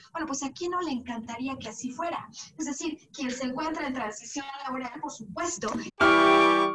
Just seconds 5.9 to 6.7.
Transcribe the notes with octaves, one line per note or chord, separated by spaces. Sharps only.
E3 G3 E4 G4 C#6 D6 F6